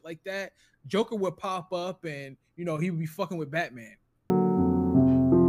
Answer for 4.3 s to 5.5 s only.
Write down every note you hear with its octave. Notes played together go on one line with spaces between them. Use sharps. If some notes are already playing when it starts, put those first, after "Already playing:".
Already playing: D3 F#3 A#3
F2
C3
F3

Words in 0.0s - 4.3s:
like that, Joker would pop up and you know he would be fucking with Batman,